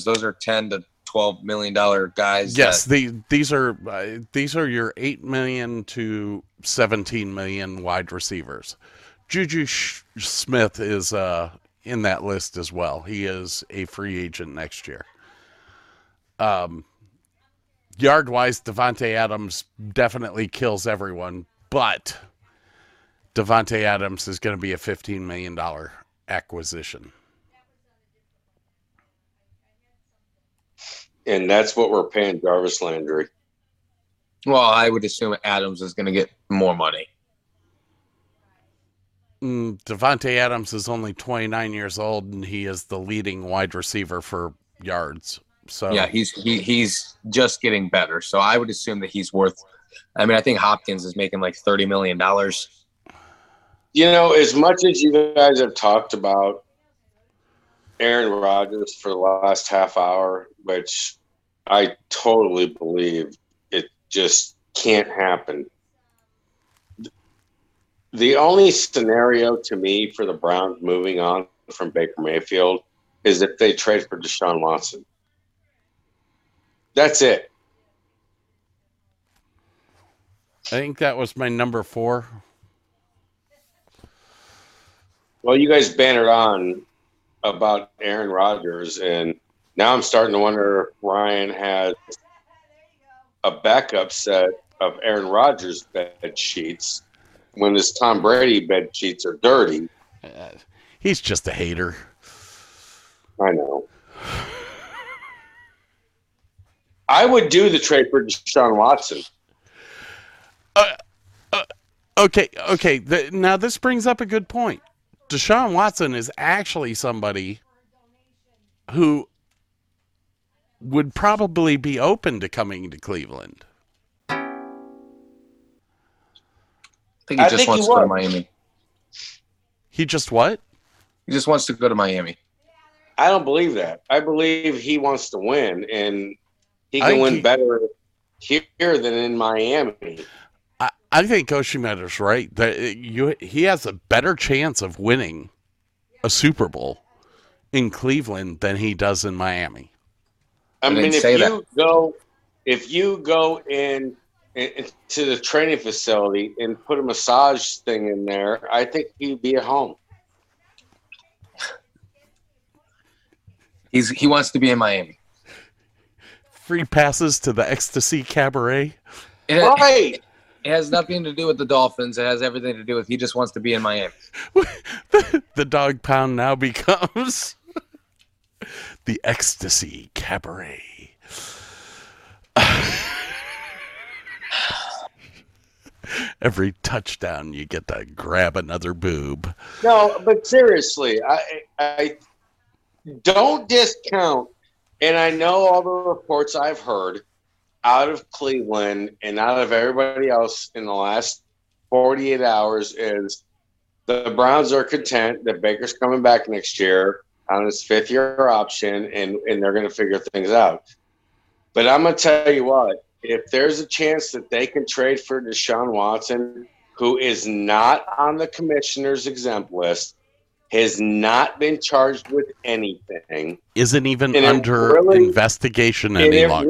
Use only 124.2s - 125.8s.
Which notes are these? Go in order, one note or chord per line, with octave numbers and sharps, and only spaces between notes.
B3 C#4 E4 G4